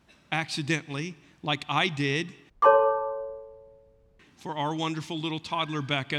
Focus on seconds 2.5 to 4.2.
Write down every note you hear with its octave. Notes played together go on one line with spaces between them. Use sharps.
A4 C#5 A5 C6 D6